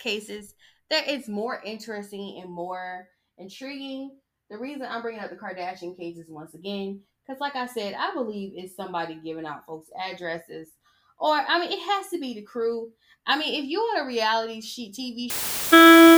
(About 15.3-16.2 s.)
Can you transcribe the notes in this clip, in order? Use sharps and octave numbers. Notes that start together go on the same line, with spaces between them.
E4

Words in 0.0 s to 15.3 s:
cases. That is more interesting and more intriguing. The reason I'm bringing up the Kardashian cases once again, because like I said, I believe it's somebody giving out folks' addresses, or I mean, it has to be the crew. I mean, if you're on a reality TV